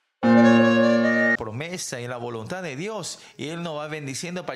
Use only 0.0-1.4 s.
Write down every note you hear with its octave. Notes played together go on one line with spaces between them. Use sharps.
A#2 C5
D5
C#5
C#5
D5
D#5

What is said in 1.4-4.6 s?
promesa y en la voluntad de Dios. Y Él nos va bendiciendo para